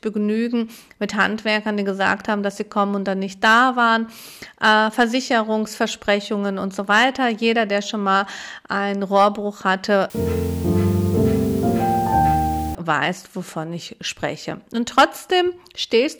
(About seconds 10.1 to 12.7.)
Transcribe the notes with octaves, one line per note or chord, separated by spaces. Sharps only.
F2 D3 A3 A#4
G2 F3 A3
D2 C3 G3 A#3 A4
A2 F3 A#3 F5
G5
A5
D#2 D#3 A#3 G5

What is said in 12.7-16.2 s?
weiß, wovon ich spreche. Und trotzdem stehst